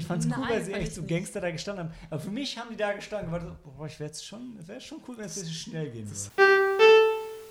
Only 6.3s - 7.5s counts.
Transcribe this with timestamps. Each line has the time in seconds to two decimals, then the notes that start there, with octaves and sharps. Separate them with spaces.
6.39 G4
6.80 A4